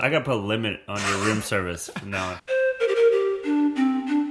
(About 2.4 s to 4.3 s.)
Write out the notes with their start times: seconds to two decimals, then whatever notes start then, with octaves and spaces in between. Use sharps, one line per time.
2.48 C5
2.80 A#4
2.88 G4
2.96 A#4
3.12 G4
3.44 D4
3.76 C4
4.08 D4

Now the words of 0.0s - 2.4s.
I got to put a limit on your room service from now on.